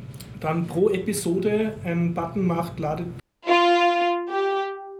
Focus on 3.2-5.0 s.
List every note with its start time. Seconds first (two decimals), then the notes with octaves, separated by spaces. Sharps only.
3.47 F4
4.29 G4